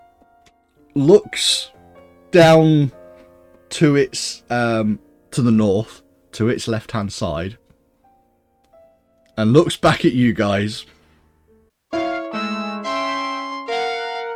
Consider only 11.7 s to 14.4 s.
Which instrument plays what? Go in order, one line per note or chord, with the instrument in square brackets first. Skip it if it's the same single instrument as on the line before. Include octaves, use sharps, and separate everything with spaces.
[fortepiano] E4 [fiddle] C#5 [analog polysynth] F5
[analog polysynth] G#3 A3 [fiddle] E6
[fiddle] C#4 C6 [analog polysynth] E5 G5
[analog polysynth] A#4 F#5 [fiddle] F5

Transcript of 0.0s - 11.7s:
looks down to its um, to the north, to its left hand side, and looks back at you guys,